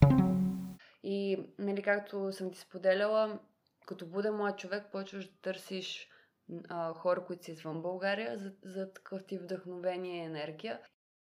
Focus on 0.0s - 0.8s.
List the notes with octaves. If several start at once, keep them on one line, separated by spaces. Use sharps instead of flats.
C#3
C4
F#3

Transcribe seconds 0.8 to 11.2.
И, нали, както съм ти споделяла, като бъде млад човек, почваш да търсиш а, хора, които са извън България, за, за такъв тип вдъхновение и енергия.